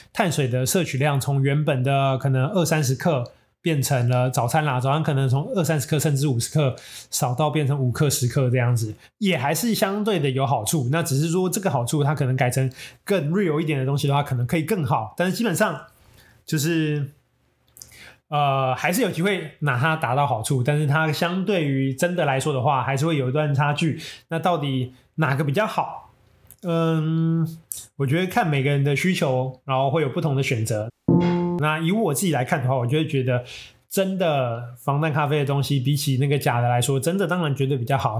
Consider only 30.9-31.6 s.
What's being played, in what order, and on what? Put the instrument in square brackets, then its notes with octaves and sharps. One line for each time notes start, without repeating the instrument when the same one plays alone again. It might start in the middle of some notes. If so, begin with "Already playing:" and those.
[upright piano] F3